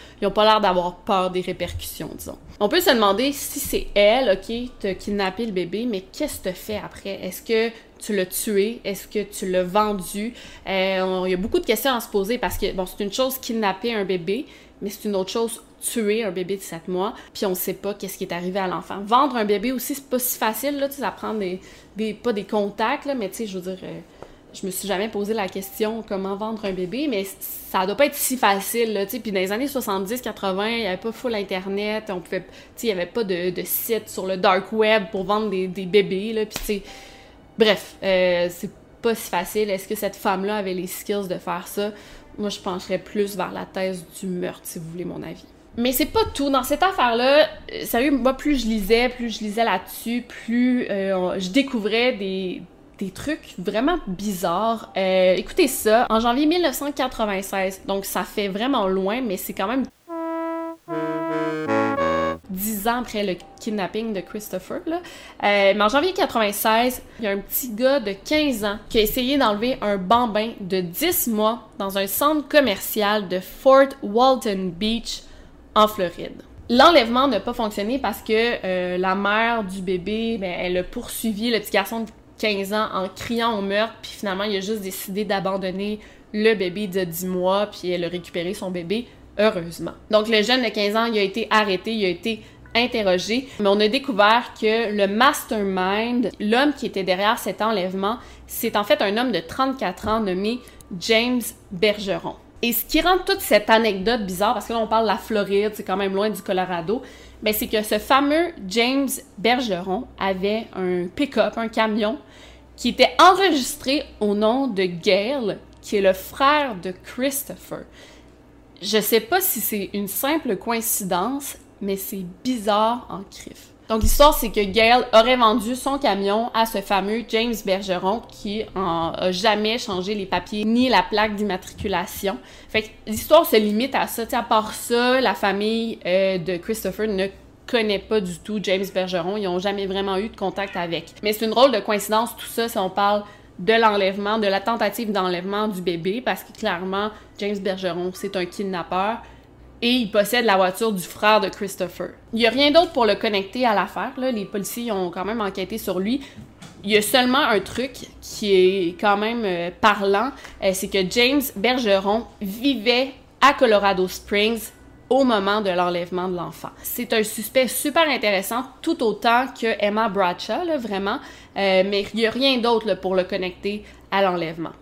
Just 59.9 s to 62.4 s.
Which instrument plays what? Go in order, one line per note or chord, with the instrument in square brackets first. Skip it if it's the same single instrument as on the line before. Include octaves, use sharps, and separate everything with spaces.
[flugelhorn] E4
[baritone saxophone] D#3 [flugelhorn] E4
[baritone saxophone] D#3
[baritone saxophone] A2 [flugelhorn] C#4
[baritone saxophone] E2 [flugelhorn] C#5